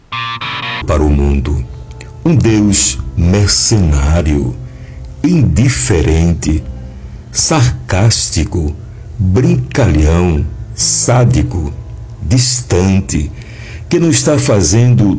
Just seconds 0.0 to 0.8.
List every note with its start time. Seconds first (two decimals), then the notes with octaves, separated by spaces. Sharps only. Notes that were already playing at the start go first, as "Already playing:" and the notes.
0.12 A#2
0.41 B2 D3
0.62 B2 A#3